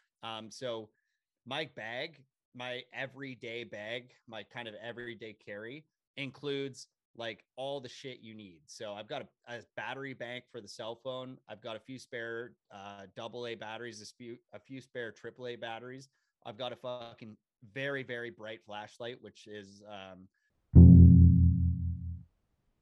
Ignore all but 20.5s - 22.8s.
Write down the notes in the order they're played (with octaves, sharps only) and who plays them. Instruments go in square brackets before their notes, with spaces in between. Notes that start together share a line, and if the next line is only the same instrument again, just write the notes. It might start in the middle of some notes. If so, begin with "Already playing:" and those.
[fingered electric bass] E1 F2